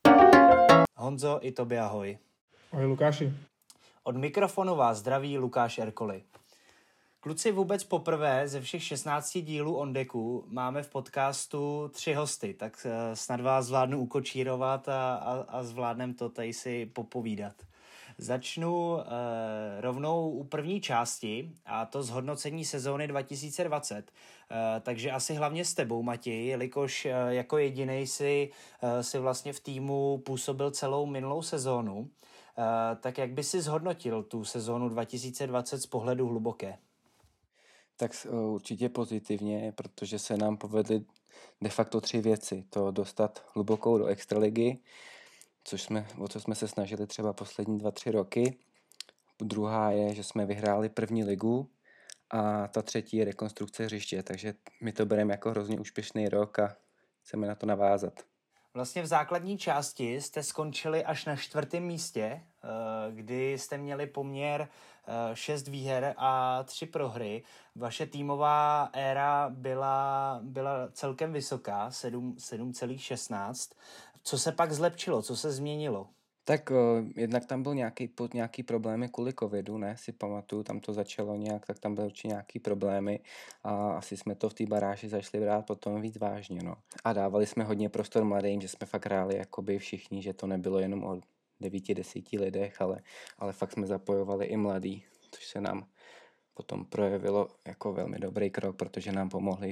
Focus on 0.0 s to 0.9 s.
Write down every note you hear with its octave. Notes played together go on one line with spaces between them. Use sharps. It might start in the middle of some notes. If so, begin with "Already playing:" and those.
A#3 C#4 D4 F#5
F#4 G4
C#4 F4
C5 F5
E3 C#4 E5 A#5